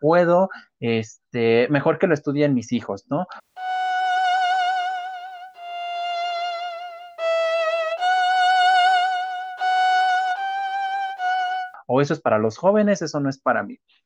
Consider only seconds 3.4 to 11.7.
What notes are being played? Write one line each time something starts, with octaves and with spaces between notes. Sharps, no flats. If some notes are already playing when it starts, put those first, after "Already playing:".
F#5
F5
E5
F#5
F#5
G5
F#5